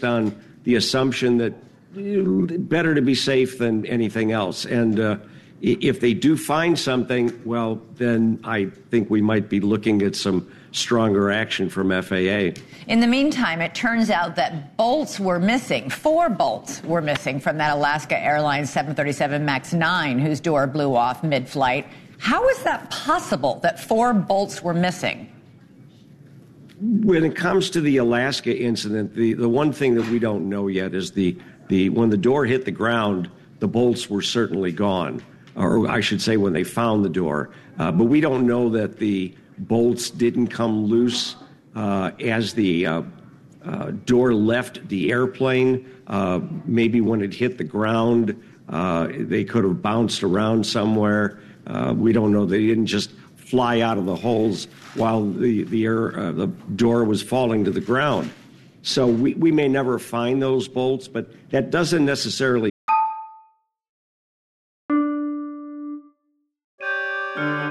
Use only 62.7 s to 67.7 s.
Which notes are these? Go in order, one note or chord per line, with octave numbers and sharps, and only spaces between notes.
A5 D#6
D4
G4 C#5 D5 G6 D#7
D3 F6 C#7